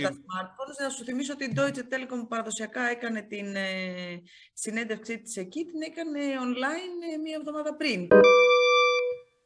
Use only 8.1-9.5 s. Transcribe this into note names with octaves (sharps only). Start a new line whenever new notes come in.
G3 G#3 D#4 B4
D6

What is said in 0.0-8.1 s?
Για τα smartphones, να σου θυμίσω ότι η Deutsche Telekom παραδοσιακά έκανε την ε, συνέντευξή της εκεί, την έκανε online ε, μία εβδομάδα πριν.